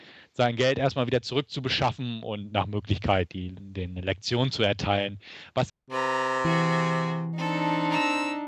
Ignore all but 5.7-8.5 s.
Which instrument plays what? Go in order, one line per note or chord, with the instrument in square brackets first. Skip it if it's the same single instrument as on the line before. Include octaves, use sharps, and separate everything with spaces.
[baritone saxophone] C3 [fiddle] B4 A#5
[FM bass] E3 [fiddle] F#4 G#4
[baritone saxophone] C4 [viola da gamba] D4 D#4 [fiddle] A4
[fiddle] A#5 E6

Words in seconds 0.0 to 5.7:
sein Geld erstmal wieder zurückzubeschaffen und nach Möglichkeit die, den Lektion zu erteilen, was